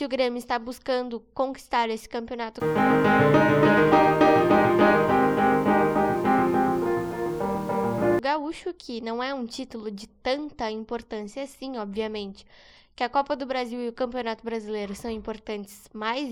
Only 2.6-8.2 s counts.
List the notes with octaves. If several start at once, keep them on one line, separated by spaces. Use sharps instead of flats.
D#3
G#3 C4
D#3
G#3 C4
D3
G#3 D#4
D3
G#3 D#4
D#3
A#3 D#4 G4
D#3
A#3 D#4 G4
F3
G#3 D#4 G4
F3
G#3 D#4 G4
D#3
G#3 C4 G4
D#3
G#3 C4 G4
D#3
G#3 D#4 G4
D#3
G#3 D#4 G4
F3
G#3 C4 G4
F3
G#3 C4 G4
F3
A#3 F4
F3
A#3 F4
D#3
G3 A#3
D#3
G3 A#3
A#2
F3 G#3 D4 F4